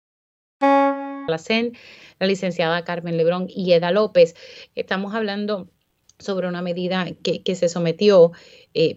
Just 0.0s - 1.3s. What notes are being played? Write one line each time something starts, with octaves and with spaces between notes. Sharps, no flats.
C#4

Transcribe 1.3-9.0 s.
Lacén, la licenciada Carmen Lebrón y Eda López. Estamos hablando sobre una medida que, se sometió eh,